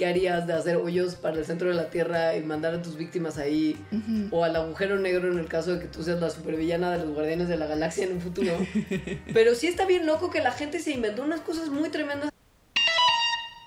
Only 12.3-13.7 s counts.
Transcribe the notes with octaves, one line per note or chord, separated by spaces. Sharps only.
A#5
E5
B5
A#5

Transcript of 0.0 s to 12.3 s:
harías de hacer hoyos para el centro de la Tierra y mandar a tus víctimas ahí. O al agujero negro en el caso de que tú seas la supervillana de los Guardianes de la Galaxia en un futuro. Pero sí está bien loco que la gente se inventó unas cosas muy tremendas